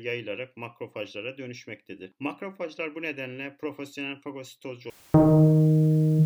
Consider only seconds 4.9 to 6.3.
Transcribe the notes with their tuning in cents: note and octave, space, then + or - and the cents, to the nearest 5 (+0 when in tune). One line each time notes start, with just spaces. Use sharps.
D#3 +0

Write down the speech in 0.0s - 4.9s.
yayılarak makrofajlara dönüşmektedir. Makrofajlar bu nedenle profesyonel fagositozcu